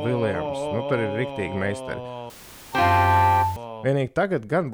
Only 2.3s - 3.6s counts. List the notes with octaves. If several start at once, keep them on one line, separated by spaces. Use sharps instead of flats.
F#2 C4 F4 G4 G5 A5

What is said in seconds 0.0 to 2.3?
Williams. Nu, tur ir riktīgi meistari.